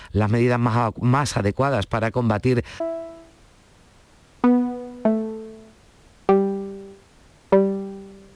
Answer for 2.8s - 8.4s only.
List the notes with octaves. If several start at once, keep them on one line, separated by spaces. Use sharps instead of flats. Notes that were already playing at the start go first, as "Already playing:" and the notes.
Already playing: E4
B3
A3
G3
G3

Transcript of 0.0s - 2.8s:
las medidas más, más adecuadas para combatir